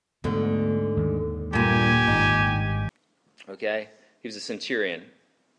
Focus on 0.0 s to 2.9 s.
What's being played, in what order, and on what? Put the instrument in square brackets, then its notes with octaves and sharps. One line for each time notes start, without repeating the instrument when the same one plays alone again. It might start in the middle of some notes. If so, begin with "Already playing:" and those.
[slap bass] D2 A3 B3 [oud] G#2 D3
[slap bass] D#2
[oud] G2 A#2 [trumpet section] G4 G#5
[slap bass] G#1 G2 [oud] D#4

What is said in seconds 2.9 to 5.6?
Okay? He was a centurion,